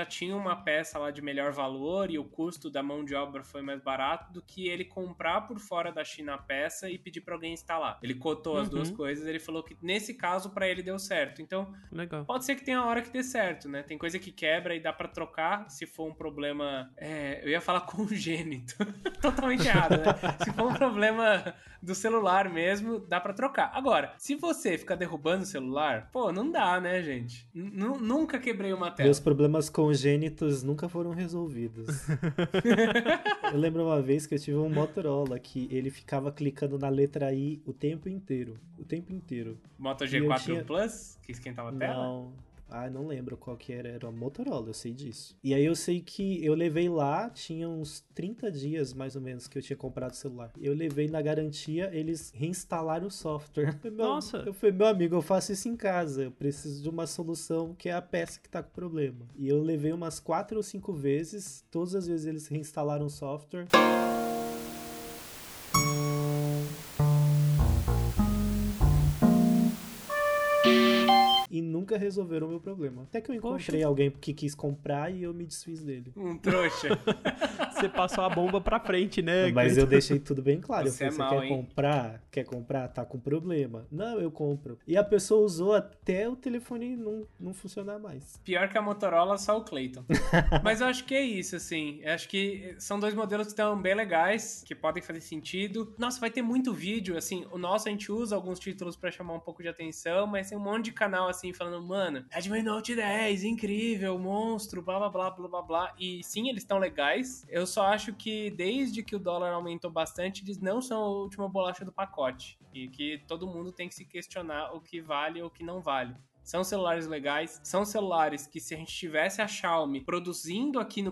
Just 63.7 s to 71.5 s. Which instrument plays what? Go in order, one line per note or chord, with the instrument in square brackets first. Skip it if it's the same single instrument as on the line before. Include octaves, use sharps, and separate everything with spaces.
[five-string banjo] D#3 A#3 F4 C5 C#5
[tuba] D3 [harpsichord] C#6
[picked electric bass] D3
A#1 E2
A#1
F#1 G#3
F#1 B1 F2 D3
F3 G#3 A#3
[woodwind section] D5 [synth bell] C#6
[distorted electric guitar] E3 G3 [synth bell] A#3 F#4 E7
[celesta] G5 [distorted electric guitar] C6